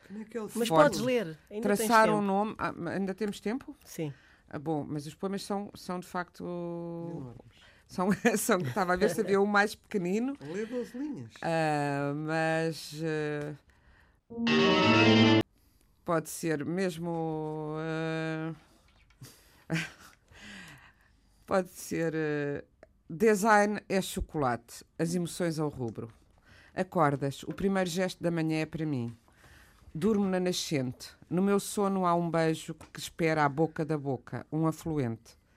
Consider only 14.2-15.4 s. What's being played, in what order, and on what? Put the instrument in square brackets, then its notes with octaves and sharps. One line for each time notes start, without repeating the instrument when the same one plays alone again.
[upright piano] A#3
[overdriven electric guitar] D#3 [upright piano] G4
[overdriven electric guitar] F#3
[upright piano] D#4
[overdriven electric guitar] F#3
[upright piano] A2 [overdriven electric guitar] A3
[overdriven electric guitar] A#3
[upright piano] A3
[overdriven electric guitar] C4
[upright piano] A2 [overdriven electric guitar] C4
[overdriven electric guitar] D4